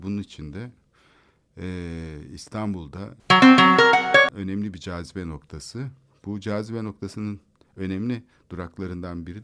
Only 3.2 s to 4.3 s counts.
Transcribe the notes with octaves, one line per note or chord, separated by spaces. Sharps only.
F#3
C4
F#3
A#4
F#5
C#5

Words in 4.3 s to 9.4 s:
önemli bir cazibe noktası. Bu cazibe noktasının önemli duraklarından biri